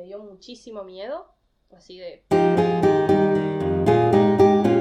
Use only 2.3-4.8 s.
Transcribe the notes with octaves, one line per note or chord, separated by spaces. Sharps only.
F3 D#4 G4
F3 F4 G#4
D#3 D#4 G4
G3 D#4 G4
D#3
F2
A#2 F4 G#4
G#3 D#4 G4
G#3 D#4 G4
A#2 C#4 F4